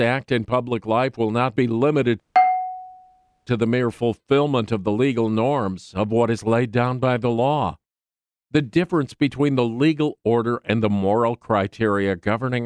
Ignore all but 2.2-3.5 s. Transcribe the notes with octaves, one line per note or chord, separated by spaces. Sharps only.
F#5